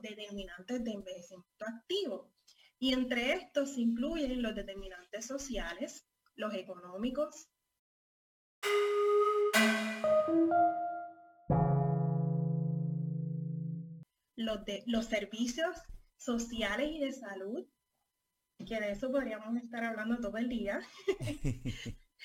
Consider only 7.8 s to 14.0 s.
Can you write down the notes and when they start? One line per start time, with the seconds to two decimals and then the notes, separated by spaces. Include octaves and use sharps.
8.63 G#4
9.54 A3
10.04 D#5
10.28 E4
10.51 F5
11.50 C#3 E3